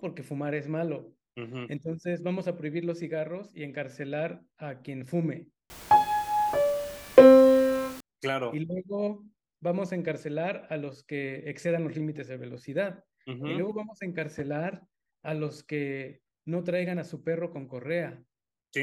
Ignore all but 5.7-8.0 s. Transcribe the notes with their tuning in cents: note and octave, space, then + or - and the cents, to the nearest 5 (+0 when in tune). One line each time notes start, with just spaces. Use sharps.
G#5 +15
D5 -30
C4 +10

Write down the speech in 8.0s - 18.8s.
Claro. Y luego vamos a encarcelar a los que excedan los límites de velocidad. Uh -huh. Y luego vamos a encarcelar a los que no traigan a su perro con correa. Sí.